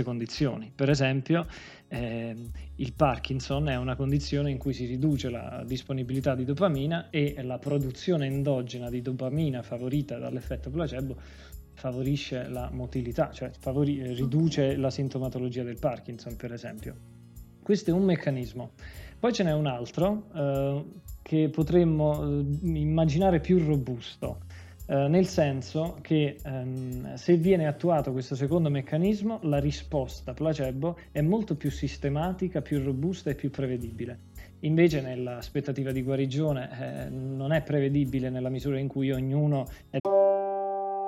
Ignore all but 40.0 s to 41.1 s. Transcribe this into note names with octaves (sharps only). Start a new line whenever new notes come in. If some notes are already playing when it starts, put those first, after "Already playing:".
G3